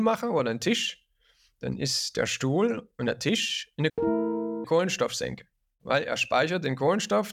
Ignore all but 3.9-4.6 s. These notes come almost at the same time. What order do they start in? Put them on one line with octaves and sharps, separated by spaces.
A#4 E4 A3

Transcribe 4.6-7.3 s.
Kohlenstoffsenke, weil er speichert den Kohlenstoff,